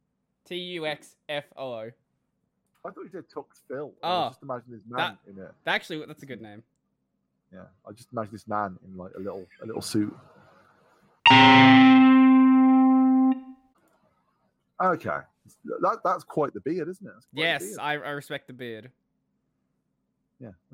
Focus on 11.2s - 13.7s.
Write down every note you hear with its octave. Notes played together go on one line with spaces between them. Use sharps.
C4 A#5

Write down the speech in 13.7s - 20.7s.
Okay, that that's quite the beard, isn't it? That's quite the Yes, beard. I, I respect the beard. yeah.